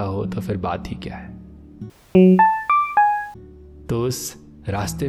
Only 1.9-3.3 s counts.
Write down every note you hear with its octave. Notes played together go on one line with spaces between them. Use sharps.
F#3
A5
D6
G#5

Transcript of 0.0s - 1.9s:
हो तो फिर बात ही क्या है?